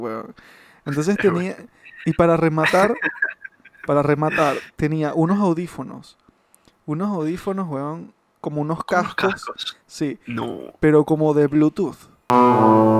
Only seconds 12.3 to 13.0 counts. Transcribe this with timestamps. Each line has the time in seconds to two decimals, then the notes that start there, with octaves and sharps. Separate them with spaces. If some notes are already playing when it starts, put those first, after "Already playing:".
Already playing: B2
12.54 A2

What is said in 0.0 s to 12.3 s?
weón. Entonces tenía... Y para rematar, para rematar, tenía unos audífonos. Unos audífonos, weón, como unos cascos. cascos. Sí, No, pero como de Bluetooth.